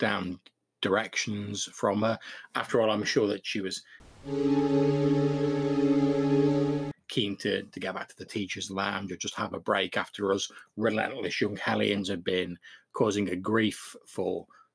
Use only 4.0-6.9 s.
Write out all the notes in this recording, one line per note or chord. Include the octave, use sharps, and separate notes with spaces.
D3 C#4 G#4 A4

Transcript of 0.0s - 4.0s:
down directions from her. After all, I'm sure that she was